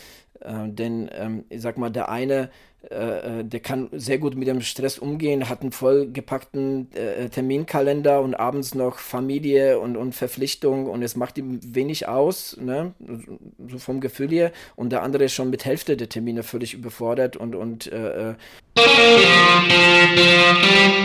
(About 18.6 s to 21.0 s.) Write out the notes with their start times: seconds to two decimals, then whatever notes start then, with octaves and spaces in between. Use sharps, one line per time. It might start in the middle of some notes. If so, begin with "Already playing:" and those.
18.78 A#3
18.87 C#4
18.98 A#3
19.17 G3
19.24 F3
19.70 F3
20.17 F3
20.64 G3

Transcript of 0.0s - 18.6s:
Äh, denn ähm, ich sag mal, der eine, äh, äh, der kann sehr gut mit dem Stress umgehen, hat einen vollgepackten äh, Terminkalender und abends noch Familie und, und Verpflichtung und es macht ihm wenig aus, ne? so vom Gefühl her. Und der andere ist schon mit Hälfte der Termine völlig überfordert und, und äh,